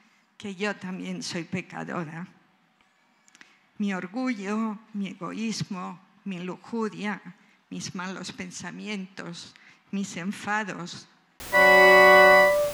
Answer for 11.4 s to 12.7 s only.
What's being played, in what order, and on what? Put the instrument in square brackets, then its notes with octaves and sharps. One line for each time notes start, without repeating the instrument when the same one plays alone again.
[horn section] F#3 C#4 F#4 [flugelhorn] D5 [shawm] B5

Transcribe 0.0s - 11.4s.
que yo también soy pecadora. Mi orgullo, mi egoísmo, mi lujuria, mis malos pensamientos, mis enfados,